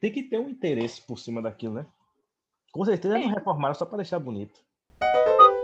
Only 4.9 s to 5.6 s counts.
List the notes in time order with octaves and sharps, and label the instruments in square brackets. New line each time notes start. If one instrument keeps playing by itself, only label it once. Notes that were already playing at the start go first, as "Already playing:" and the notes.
[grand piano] D#5 F#5
B4 D#5
A4 C5
[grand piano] G4 B4 [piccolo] D#6